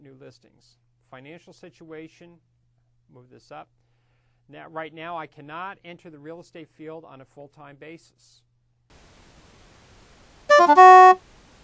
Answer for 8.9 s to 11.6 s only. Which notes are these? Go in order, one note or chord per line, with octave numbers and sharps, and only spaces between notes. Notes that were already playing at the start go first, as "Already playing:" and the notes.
D5
F4
D4
F#4